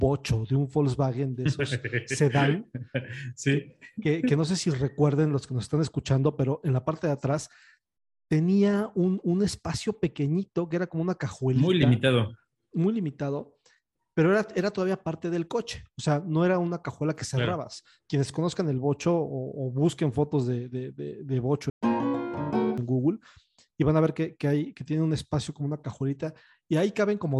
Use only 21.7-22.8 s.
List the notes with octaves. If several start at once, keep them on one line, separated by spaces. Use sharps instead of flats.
G#2 A#3 C4 F4 G#5 A#5
C#4 B4
F4
F#2 D3
A3 F#4 A#4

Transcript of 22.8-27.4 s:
en Google y van a ver que, que, hay, que tiene un espacio como una cajuelita y ahí caben como